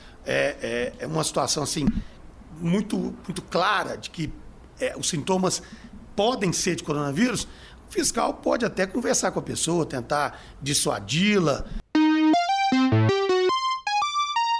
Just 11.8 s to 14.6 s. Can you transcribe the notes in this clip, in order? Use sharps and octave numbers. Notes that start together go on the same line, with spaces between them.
D#4
F5
G5
C4
A2
G4
F#4
C6
G#5
D6
A#5